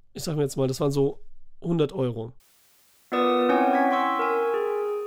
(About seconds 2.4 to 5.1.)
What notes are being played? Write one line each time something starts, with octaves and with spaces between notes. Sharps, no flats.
B3 F4 A#4 B4 D5 D#6
C4 C#4 E4 C#5 F#5 G#5
C#6 G#6 B6
G5 C6 C#6 E6 B6
A#4 G#5
G#4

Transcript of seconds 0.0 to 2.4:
ich sage mir jetzt mal, das waren so 100 Euro.